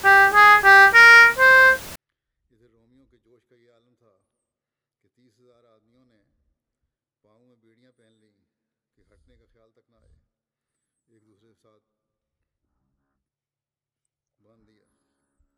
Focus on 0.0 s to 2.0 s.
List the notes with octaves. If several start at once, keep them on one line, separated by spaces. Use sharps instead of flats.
G4
G#4
G4
A#4
C5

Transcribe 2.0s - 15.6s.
ادھر رومیوں کے جوش کا یہ عالم تھا کہ تیس ہزار آدمیوں نے پاؤں میں بیڑیاں پہن لیں کہ ہٹنے کا خیال تک نہ آئے۔ ایک دوسرے کے ساتھ باندھ دیا۔